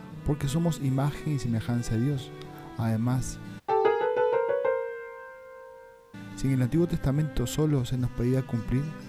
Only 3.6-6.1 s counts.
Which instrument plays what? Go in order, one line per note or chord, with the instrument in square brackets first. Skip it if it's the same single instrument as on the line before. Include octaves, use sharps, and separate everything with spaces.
[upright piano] G4 A4
G#4 A#4
A4 B4
A4 B4
A#4 C5
B4 C#5
A#4 C5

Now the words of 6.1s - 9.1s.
si en el Antiguo Testamento solo se nos pedía cumplir,